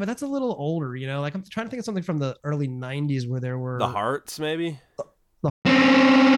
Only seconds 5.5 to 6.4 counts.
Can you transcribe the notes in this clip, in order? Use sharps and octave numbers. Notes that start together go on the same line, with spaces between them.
C4 C#4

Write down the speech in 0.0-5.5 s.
but that's a little older you know like I'm trying to think of something from the early 90s where there were the Hearts, maybe. the